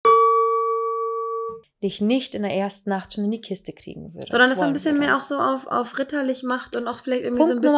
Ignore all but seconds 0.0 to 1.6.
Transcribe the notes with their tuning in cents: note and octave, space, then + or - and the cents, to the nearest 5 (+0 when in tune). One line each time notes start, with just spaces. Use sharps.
A#4 -45 D6 -45